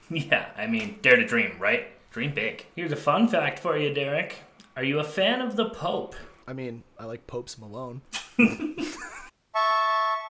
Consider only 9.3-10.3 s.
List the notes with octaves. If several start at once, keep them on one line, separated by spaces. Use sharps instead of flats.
E5 A5 C#6